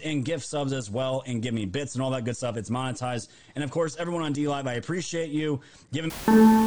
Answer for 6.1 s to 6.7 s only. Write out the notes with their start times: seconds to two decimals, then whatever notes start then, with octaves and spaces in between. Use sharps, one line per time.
6.28 A3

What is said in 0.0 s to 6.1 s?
and gift subs as well and give me bits and all that good stuff. It's monetized. And of course, everyone on D Live, I appreciate you giving